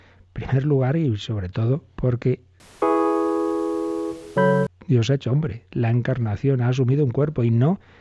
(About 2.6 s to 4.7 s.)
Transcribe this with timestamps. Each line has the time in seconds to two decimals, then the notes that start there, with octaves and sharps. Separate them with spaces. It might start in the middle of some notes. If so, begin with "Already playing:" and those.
2.82 E4 G#4 B4 C#6
4.36 C#3 F#3 A4 C#5 B5 G6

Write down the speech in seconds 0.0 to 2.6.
En primer lugar y sobre todo porque